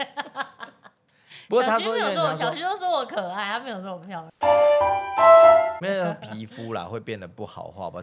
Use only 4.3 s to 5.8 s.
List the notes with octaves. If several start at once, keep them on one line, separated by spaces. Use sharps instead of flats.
D5 F5 A5
G5 B5
E5 A5 C6
F5 A5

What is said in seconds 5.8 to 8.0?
没有皮肤啦，会变得不好，化吧？